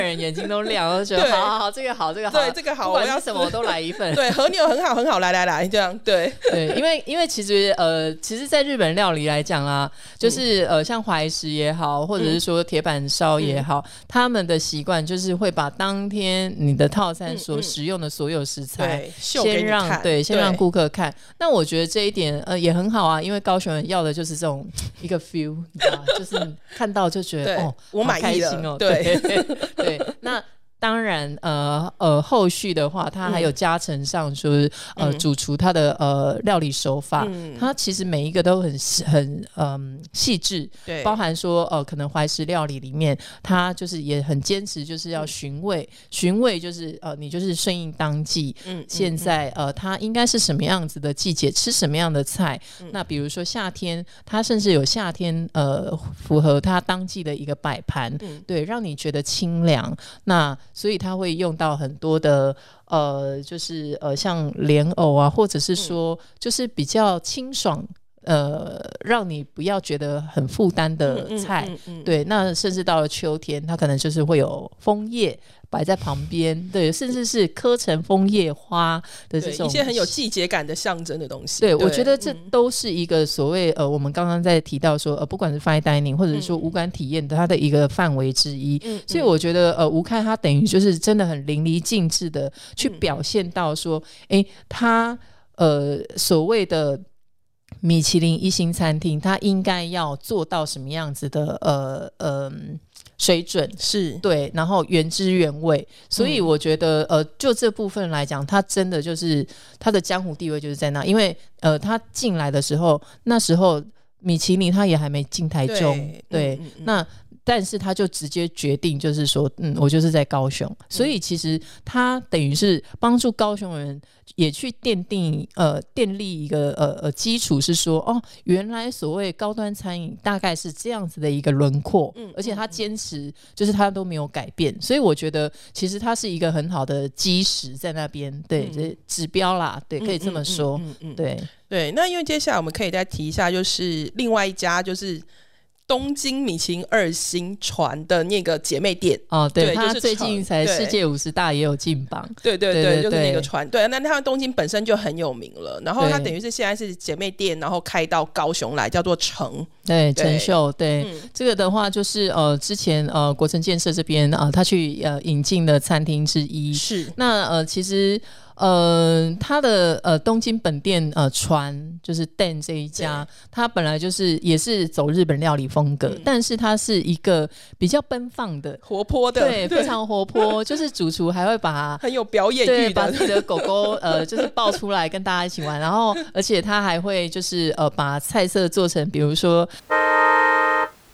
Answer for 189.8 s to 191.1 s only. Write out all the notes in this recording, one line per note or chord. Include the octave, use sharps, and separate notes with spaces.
D#4 A4 A#4 C5 D#5